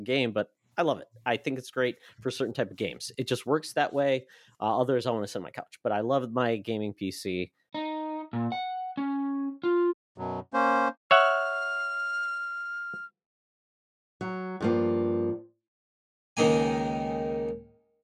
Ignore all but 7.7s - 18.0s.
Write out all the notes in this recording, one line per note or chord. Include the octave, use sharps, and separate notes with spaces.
D#4
A#2
F#5
C#4
F4
F#2 B2 F#3
A#3 C#4 C5
C#5 E5 F#5 F6
F#3
G2 F3 A#3
C#2 D#3 G#3 A#3 G#5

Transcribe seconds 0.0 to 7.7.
and game but i love it. I think it's great for certain type of games. It just works that way. Uh, others i want to sit on my couch but i love my gaming pc